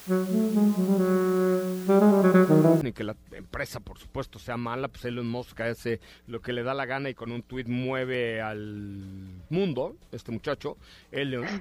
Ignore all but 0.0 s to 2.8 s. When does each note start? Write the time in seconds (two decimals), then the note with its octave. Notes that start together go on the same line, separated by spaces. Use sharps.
0.09 F#3
0.32 A3
0.54 G#3
0.76 F#3
0.88 G3
0.98 F#3
1.89 G3
2.01 G#3
2.11 G3
2.23 F#3
2.34 F#3
2.49 D#3
2.63 E3